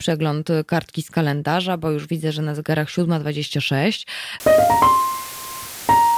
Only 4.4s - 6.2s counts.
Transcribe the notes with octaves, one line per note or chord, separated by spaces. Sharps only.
D#5
F5
A#5
C6
A#5